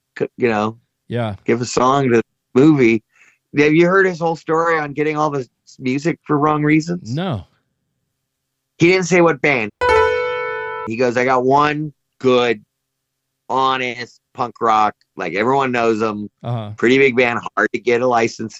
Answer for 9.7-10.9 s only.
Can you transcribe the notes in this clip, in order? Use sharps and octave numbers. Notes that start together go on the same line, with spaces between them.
B4
A4
B4